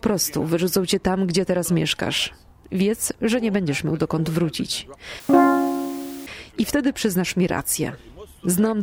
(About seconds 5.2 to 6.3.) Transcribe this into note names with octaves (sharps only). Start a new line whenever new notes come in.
C#4 F4